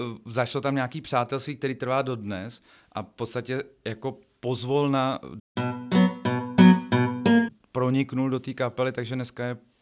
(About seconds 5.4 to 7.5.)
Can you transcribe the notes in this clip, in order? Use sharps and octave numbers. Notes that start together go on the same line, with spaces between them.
B2
F#3 B3
B2
F#3 B3
B2
A#3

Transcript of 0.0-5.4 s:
zašlo tam nějaký přátelství, který trvá dodnes a v podstatě jako pozvolna